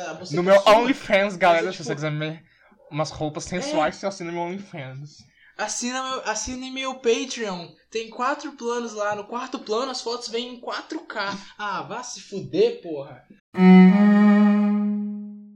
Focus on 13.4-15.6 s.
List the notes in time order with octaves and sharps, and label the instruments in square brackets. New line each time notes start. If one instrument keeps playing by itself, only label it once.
[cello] F#3
G#3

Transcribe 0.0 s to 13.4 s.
A buceta No é meu. OnlyFans, galera, Mas, se tipo- você quiser ver umas roupas sensuais, você assina meu OnlyFans. Assina meu, assine meu Patreon. Tem quatro planos lá. No quarto plano as fotos vêm em 4K. Ah, vá se fuder, porra.